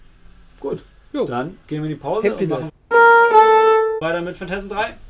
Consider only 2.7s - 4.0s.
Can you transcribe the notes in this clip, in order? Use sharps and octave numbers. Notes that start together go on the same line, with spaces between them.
A#4
A4